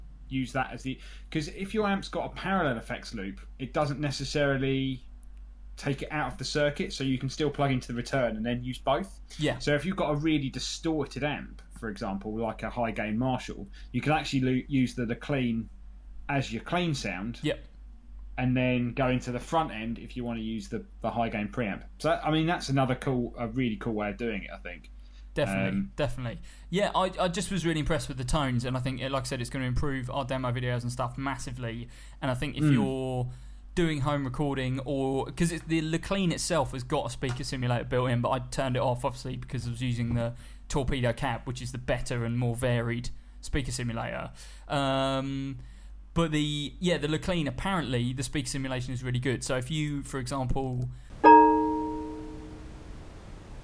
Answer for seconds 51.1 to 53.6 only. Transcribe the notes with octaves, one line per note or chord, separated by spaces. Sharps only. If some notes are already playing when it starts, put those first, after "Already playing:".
D#4 A4 D5 A#5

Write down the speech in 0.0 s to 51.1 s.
use that as the because if your amp's got a parallel effects loop, it doesn't necessarily take it out of the circuit, so you can still plug into the return and then use both. yeah. So if you've got a really distorted amp, for example, like a high gain Marshall, you can actually lo- use the, the clean as your clean sound, Yep. And then go into the front end if you want to use the, the high gain preamp. So I mean that's another cool, a really cool way of doing it. I think. Definitely, Um, definitely. Yeah, I, I just was really impressed with the tones, and I think, like I said, it's going to improve our demo videos and stuff massively. And I think if you're doing home recording, or because the Leclean itself has got a speaker simulator built in, but I turned it off obviously because I was using the Torpedo Cab, which is the better and more varied speaker simulator. Um, but the yeah, the Leclean apparently the speaker simulation is really good. So if you, for example,